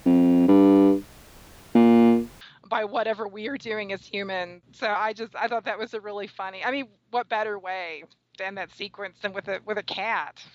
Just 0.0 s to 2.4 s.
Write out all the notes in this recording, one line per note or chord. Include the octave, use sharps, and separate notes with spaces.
F2
G2
A#2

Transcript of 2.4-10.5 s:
by whatever we are doing as humans. So I just I thought that was a really funny. I mean, what better way than that sequence than with a with a cat?